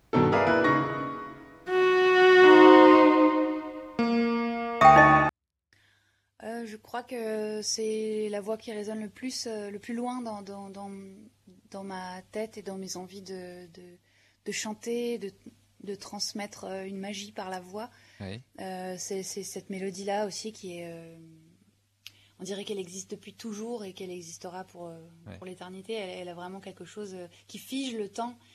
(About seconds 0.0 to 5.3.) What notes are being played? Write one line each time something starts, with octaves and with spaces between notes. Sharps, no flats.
G2 B2 D#3 A4
G#4 A#4 B4 D5 E5 F5
A#3 E4 B4 F#6
C#3 D#4 C#6 A#6
F#4
D#4 C5
A#3
D2 E5 G5 C#6 D#6
D#4 D#5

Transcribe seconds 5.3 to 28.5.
Euh, je crois que c'est la voix qui résonne le plus, euh, le plus loin dans, dans, dans, dans ma tête et dans mes envies de, de, de chanter, de, de transmettre euh, une magie par la voix. Oui. Euh, c'est cette mélodie-là aussi qui est. euh, on dirait qu'elle existe depuis toujours et qu'elle existera pour, Ouais. pour l'éternité. Elle, elle a vraiment quelque chose qui fige le temps